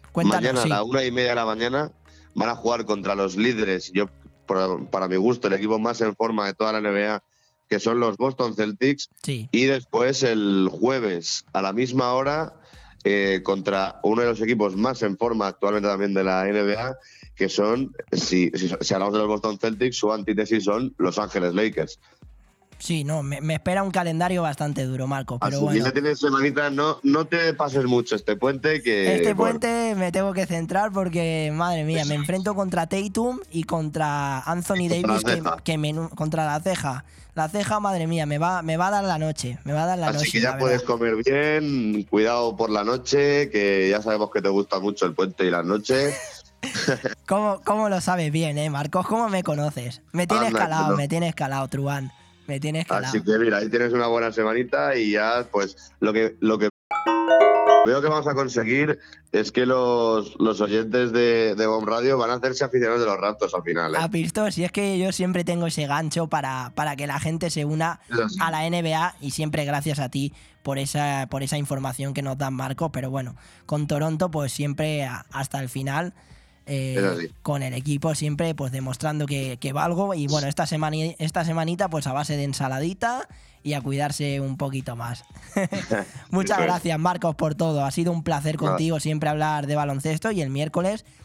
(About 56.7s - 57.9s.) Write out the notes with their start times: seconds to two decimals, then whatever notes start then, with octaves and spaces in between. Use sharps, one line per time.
56.91 G#5 D#6 E6
57.06 E4 C#5 A#5 C6 D#6
57.28 C5 E5
57.40 G4 G#4 C5 D#5 F5 F#5
57.55 A#5
57.67 G#4 C#5 E5 F5 C6 C#6